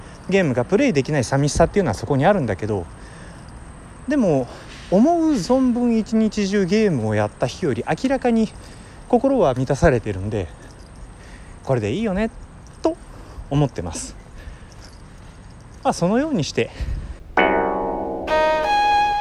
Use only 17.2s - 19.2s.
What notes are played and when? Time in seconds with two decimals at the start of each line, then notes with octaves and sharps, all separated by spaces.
17.37 C2 F#2 F#5
18.28 D#4
18.67 G#5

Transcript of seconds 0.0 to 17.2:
ゲームがプレイできない寂しさっていうのはそこにあるんだけどでも思う存分一日中ゲームをやった日より明らかに心は満たされてるんでこれでいいよねと思ってます。まあそのようにして